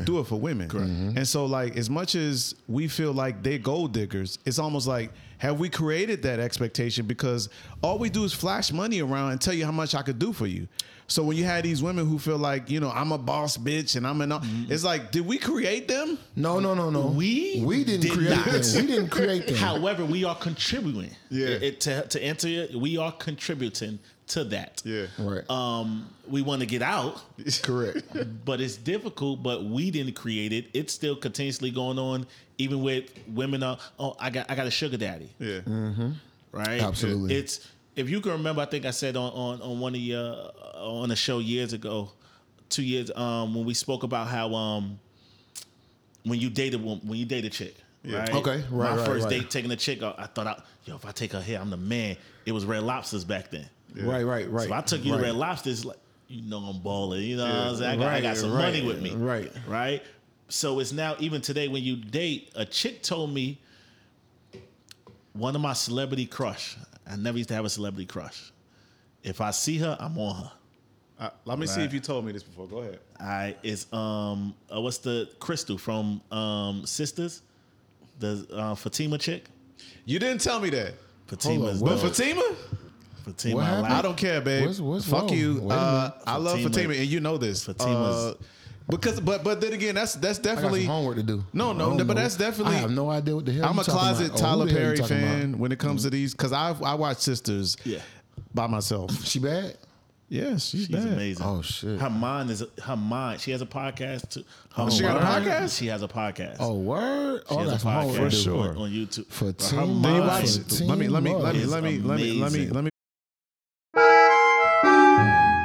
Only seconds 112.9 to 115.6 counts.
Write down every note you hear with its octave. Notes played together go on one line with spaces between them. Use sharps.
E4 A#4 G#5 F6
C6
E5
D4 F#4 G4 G#5
A2 G#3 G#5
E2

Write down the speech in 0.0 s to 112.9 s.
do it for women. Correct. And mm-hmm. so like as much as we feel like they're gold diggers, it's almost like have we created that expectation because all we do is flash money around and tell you how much I could do for you. So when you have these women who feel like, you know, I'm a boss bitch and I'm an mm-hmm. it's like, did we create them? No, no, no, no. We we didn't did create not. them. We didn't create them. However, we are contributing. Yeah. It, it- to to enter it, we are contributing to that. Yeah. Right. Um, we want to get out, It's Correct. but it's difficult. But we didn't create it. It's still continuously going on, even with women. Are, oh, I got I got a sugar daddy. Yeah. Mm-hmm. right? Absolutely. It's if you can remember, I think I said on on, on one of your on a show years ago, two years um when we spoke about how um when you dated when you date a chick. Right. Okay, right, My right, first right. date taking a chick, I, I thought, I, yo, if I take her here, I'm the man. It was Red Lobsters back then. Right, right, right. So if I took you right. to Red Lobsters, like you know I'm balling. You know what I'm saying? I got, I got some right, money with me. right. Right. So it's now even today when you date, a chick told me one of my celebrity crush. I never used to have a celebrity crush. If I see her, I'm on her. Uh, let me see if you told me this before. Go ahead. I is um uh, what's the Crystal from um Sistas, the uh, Fatima chick. You didn't tell me that. Fatima's what? But Fatima? Fatima. What I happened? like. I don't care, babe. What's- what's Fuck wrong? you. Uh. I love Fatima. Fatima, and you know this. Fatima's- Uh, because, but, but then again, that's that's I got definitely. some homework to do. No, I no, but that's definitely- I have no idea what the hell. I'm a closet about. Oh, Tyler the hell you Perry talking about? fan when it comes to these because I I watch Sistas. Yeah. By myself. She bad? Yes, she's, She's bad. amazing. Oh, shit. Her mind is her mind. She has a podcast too. Her she got a podcast? She has a podcast. Oh, word. she Oh, has that's a podcast to do. sure. on, on YouTube. For But Team her Do you Mind. watch? Team Let me let me let me let me let me let me let me